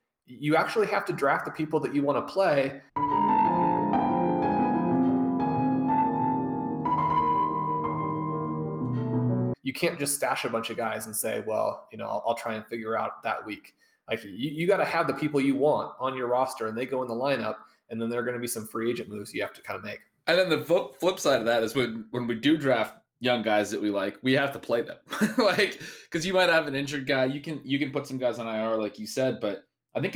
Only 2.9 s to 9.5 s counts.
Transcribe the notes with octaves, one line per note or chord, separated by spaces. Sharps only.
D3 B5
G#3 A#5
B3 A5
F3 G#5
D3
G#3
B3 G5
F3
D3
G#3 G#5
B3
F3
C3
G3
A#3
D#3 G#5
C3
G3
A#3 A5
D#3
C3
G3
A#3
D#3
D#3 B5
A#3 C6
B5
D#3
G3
D#3
A#3
D#3 C6
G3
D#3
A#3
D#3
G3
B2
A3
B2
F#3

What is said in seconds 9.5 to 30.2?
You can't just stash a bunch of guys and say, well, you know, I'll, I'll try and figure out that week. Like you, you got to have the people you want on your roster and they go in the lineup. And then there are going to be some free agent moves you have to kind of make. And then the flip side of that is when, when we do draft young guys that we like, we have to play them. like, cause you might have an injured guy. You can, you can put some guys on IR, like you said, but I think